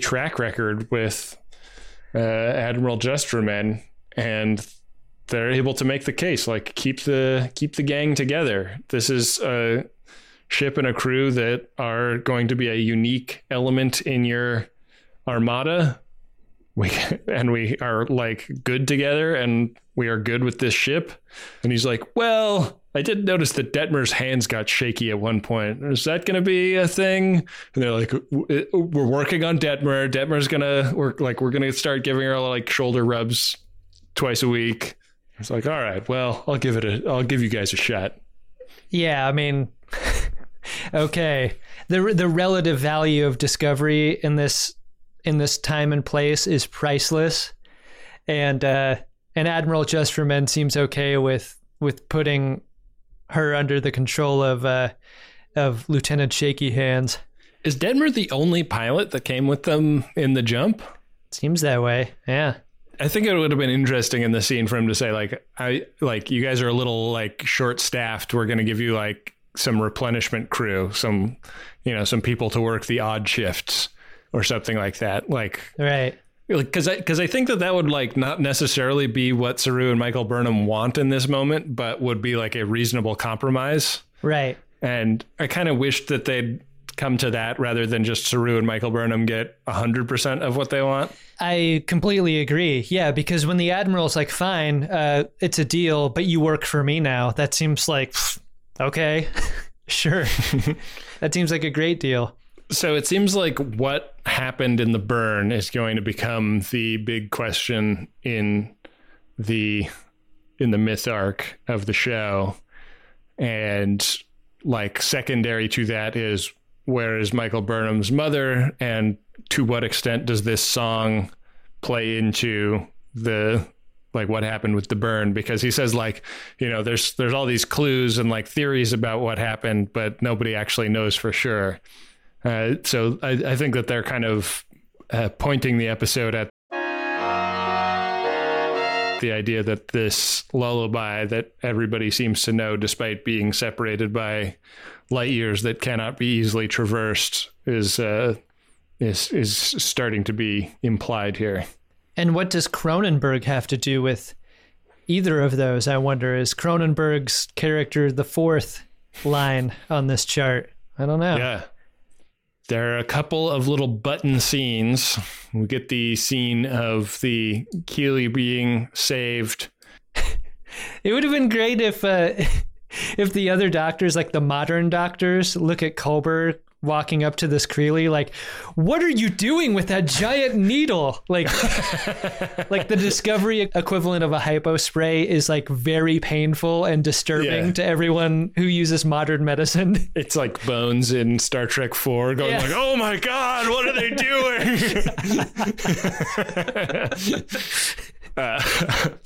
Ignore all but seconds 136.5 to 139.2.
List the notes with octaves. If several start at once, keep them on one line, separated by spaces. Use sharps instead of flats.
C#4 D#4 F4 G#5
F#2 A#3 D#5
F#4
D#3 C#4 F4 F#4
F#2 E5 F5 A#5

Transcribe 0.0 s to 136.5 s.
track record with uh, Admiral Justerman, and they're able to make the case like keep the keep the gang together. This is a ship and a crew that are going to be a unique element in your armada. We and we are like good together, and we are good with this ship. And he's like, well. I did notice that Detmer's hands got shaky at one point. Is that going to be a thing? And they're like, "We're working on Detmer. Detmer's going to work. Like, we're going to start giving her like shoulder rubs twice a week." It's like, all right, well, I'll give it a, I'll give you guys a shot. Yeah, I mean, okay. the The relative value of Discovery in this in this time and place is priceless, and uh, and Admiral Just for Men seems okay with with putting her under the control of uh, of Lieutenant Shaky Hands. Is Detmer the only pilot that came with them in the jump? Seems that way. Yeah. I think it would have been interesting in the scene for him to say like I like you guys are a little like short staffed. We're going to give you like some replenishment crew, some you know, some people to work the odd shifts or something like that. Like right. Because I because I think that that would like not necessarily be what Saru and Michael Burnham want in this moment, but would be like a reasonable compromise. Right. And I kind of wished that they'd come to that rather than just Saru and Michael Burnham get 100% of what they want. I completely agree. Yeah, because when the admiral's like, fine, uh, it's a deal, but you work for me now, that seems like, pff, okay, sure. that seems like a great deal. So it seems like what happened in the burn is going to become the big question in the in the myth arc of the show. And like secondary to that is where is Michael Burnham's mother? And to what extent does this song play into the like what happened with the burn? Because he says like you know there's there's all these clues and like theories about what happened but nobody actually knows for sure uh, so I, I think that they're kind of uh, pointing the episode at